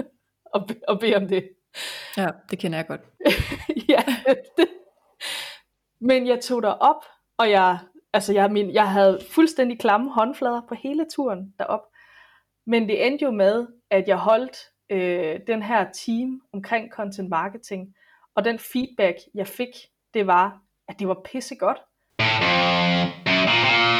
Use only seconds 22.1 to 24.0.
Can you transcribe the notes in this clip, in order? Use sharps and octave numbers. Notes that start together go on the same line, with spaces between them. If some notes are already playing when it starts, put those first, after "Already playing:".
A2
F2
F#2
A#2
C3
A#2